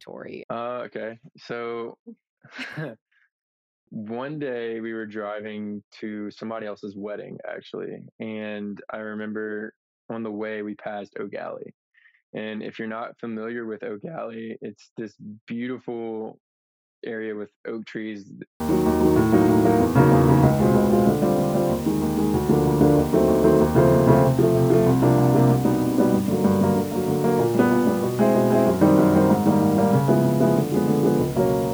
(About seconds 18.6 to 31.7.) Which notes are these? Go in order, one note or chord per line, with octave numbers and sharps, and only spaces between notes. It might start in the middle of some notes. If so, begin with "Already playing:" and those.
Already playing: D#2
D#3 F#3
D#2
D#3 F#3
A2
F#3 A#3 D#4
A2
F#3 A#3 D#4
E2
C#3 F#3 A#3 D#4
E2
C#3 F#3 A#3 D#4
C#2
B2 G#3 C4 F4
C#2
B2 G#3 C4 F4
D3
G3 C4 F4
D3
G3 C4 F4
D#2
D#3 G#3
D#2
D#3 G#3
D2
D3 F3 A#3 D4
D2
D3 F3 A#3 D4
D#2
D#3 F#3 A3 C4
D#2
D#3 F#3 A3 C4
D#2
C#3 F3 A3 C4
D#2
C#3 F3 A3 C4
C3
F3 A3
C3
F3 A3
C2
C3 F3 A#3 D4
C2
C3 F3 A#3 D4
C2
B2 G3 B3 D#4
C2
B2 G3 B3 D#4
G2
D3 F#3 A#3
G2
D3 F#3 A#3
D3
F#3 A#3
D3
F#3 A#3
A#2
G3 B3
A#2
G3 B3
B2
G#3 C4 E4
B2
G#3 C4 E4
F#2
D#3 G3 C4 D#4
F#2
D#3 G3 C4 D#4
G#2
D#3 G3 A#3
G#2
D#3 G3 A#3
C#3
F3 G#3 B3 E4
C#3
F3 G#3 B3 E4
D3
F3 G#3 B3
D3
F3 G#3 B3
C#2
B2 F#3 A#3 C#4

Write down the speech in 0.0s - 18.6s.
Tori. Uh, okay. So one day we were driving to somebody else's wedding, actually. And I remember on the way we passed Oak Alley. And if you're not familiar with Oak Alley, it's this beautiful area with oak trees